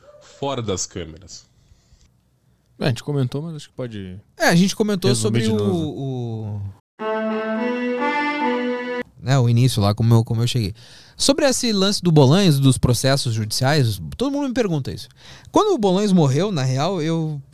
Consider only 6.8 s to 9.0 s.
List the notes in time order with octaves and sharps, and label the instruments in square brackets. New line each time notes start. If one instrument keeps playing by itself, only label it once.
[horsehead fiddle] A3
A3
B3
D4
B3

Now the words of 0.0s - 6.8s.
fora das câmeras? É, a gente comentou, mas acho que pode. É, a gente comentou Resumir sobre o, o,